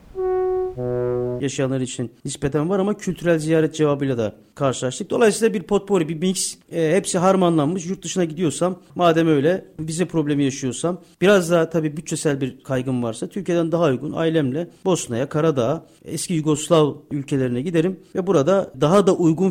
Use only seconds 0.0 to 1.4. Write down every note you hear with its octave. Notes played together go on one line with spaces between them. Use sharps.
F#4
B2